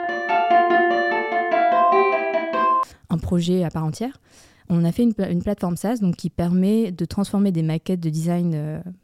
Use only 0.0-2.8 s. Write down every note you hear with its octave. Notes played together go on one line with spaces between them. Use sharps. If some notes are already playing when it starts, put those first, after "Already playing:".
Already playing: F4
D5
A4 F5
F4
F4
D5
A4
F4
E4 F5
C5
G4
E4
E4
C5